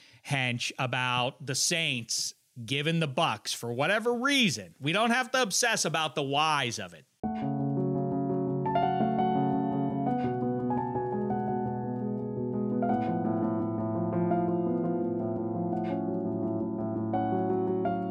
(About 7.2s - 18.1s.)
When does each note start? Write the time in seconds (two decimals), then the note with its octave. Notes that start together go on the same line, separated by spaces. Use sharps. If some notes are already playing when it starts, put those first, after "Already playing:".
7.23 A3 F#5
7.42 C#3
7.59 C#3
7.77 F#3
7.95 C#3
8.12 C#3
8.29 F#3
8.47 C#3
8.65 C#3 A5
8.75 F5
8.83 F#3 F#5
9.00 A3 F5
9.18 F#3 F#5
9.35 C#3
9.53 C#3
9.71 C#3
9.89 C#3
10.06 B3 F#5
10.24 B2
10.42 B3
10.59 B3
10.70 G#5
10.77 B3 A5
10.95 B2 G#5
11.12 G#3 G#5
11.30 B2 F#5
11.48 B2 F#5
11.65 B2
11.83 B3
12.01 G#3
12.19 G#3
12.36 B2
12.53 G#3
12.71 B3
12.82 F5
12.89 A2 F#5
13.07 F3
13.24 A2
13.42 A2
13.60 A2
13.78 A2
13.95 F3
14.13 F3
14.30 A2 F5
14.48 F3
14.66 B3
14.84 F3
15.02 A2
15.20 A2
15.36 A2
15.55 F3
15.72 A2 F#5
15.90 C#4
16.08 F#3
16.25 A2
16.43 A2
16.60 A2
16.78 A2
16.95 A2
17.13 C#4 F#5
17.32 F#3
17.50 F#3
17.67 F#3
17.85 F#3 F5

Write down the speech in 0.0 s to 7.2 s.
Hench, about the Saints given the Bucs for whatever reason. We don't have to obsess about the whys of it.